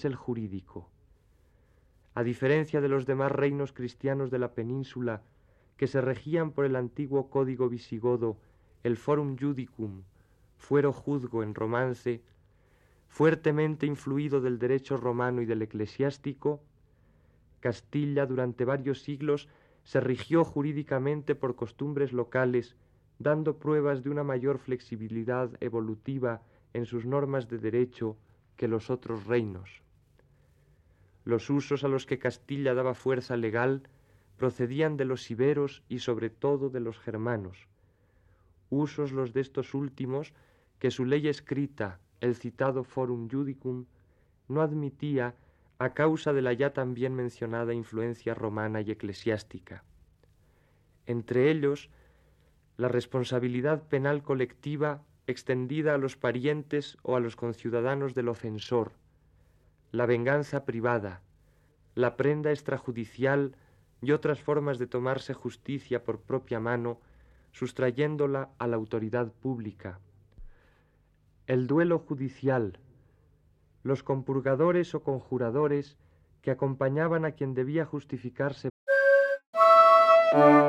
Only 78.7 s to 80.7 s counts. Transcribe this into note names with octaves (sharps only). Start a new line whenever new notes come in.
C#5 G6
E5 C#6 E6
D3 D4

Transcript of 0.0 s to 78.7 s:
el jurídico. A diferencia de los demás reinos cristianos de la península, que se regían por el antiguo código visigodo, el Forum Judicum, fuero juzgo en romance, fuertemente influido del derecho romano y del eclesiástico, Castilla durante varios siglos se rigió jurídicamente por costumbres locales, dando pruebas de una mayor flexibilidad evolutiva en sus normas de derecho que los otros reinos. Los usos a los que Castilla daba fuerza legal procedían de los iberos y sobre todo de los germanos, usos los de estos últimos que su ley escrita, el citado Forum Judicum, no admitía a causa de la ya también mencionada influencia romana y eclesiástica. Entre ellos, la responsabilidad penal colectiva extendida a los parientes o a los conciudadanos del ofensor, la venganza privada, la prenda extrajudicial y otras formas de tomarse justicia por propia mano, sustrayéndola a la autoridad pública. El duelo judicial, los compurgadores o conjuradores que acompañaban a quien debía justificarse